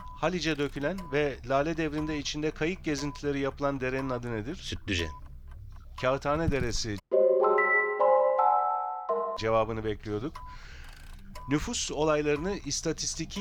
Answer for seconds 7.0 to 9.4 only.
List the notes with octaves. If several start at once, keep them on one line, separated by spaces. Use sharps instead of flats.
F#4 G4 C5 C#5 D#5
G#4 G5 A5 C6 E6
B6
C5 D5 G#5 B5 C6
F#5 G#5 A5 E6
A#4 E5 C6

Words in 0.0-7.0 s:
Halice dökülen ve Lale Devri'nde içinde kayık gezintileri yapılan derenin adı nedir? Sütlüce. Kağıthane Deresi